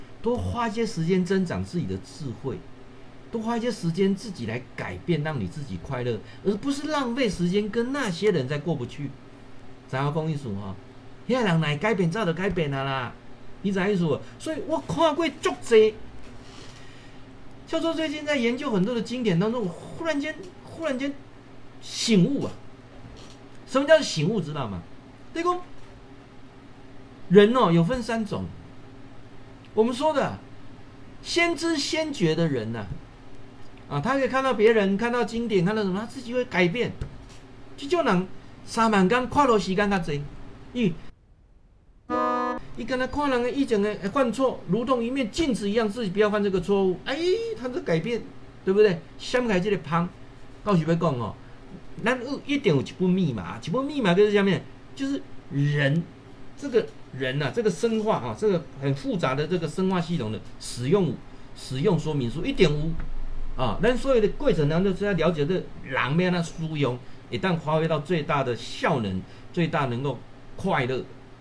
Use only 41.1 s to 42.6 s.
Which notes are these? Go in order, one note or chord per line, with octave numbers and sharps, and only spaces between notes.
B3 D#4 C5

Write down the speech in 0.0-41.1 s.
多花一些时间增长自己的智慧，多花一些时间自己来改变，让你自己快乐，而不是浪费时间跟那些人在过不去。咱要讲意思哈，现在人来改变，早就改变了啦。你知意思？所以我看过足多。教授最近在研究很多的经典当中，我忽然间忽然间醒悟啊！什么叫醒悟？知道吗？这个人哦，有分三种。我们说的先知先觉的人呢、啊，啊，他可以看到别人，看到经典，看到什么，他自己会改变。就叫人三万天快乐时间较济，咦，